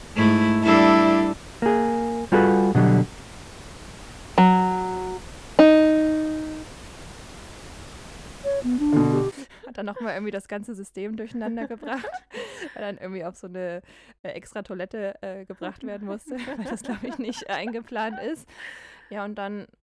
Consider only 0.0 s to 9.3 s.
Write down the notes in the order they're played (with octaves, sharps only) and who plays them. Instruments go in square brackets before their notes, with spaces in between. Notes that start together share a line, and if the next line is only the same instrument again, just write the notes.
[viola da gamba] G#2 A3 E4
[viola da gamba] G3 D4 A4 [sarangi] E4
[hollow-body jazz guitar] A#3 G#4
G3 F4 F#4 G#4 A4 B4
B2 D3 F#3 G3
[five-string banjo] F#3
D#4
[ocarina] C#5
B3
D4
[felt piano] B2 D3
[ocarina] G4